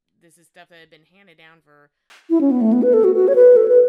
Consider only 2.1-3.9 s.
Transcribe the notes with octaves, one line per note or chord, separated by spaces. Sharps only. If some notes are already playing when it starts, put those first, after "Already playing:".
E4
C#4
B3
A3
B3
B4
A4
F#4
F#4
C#5
B4
A4
B4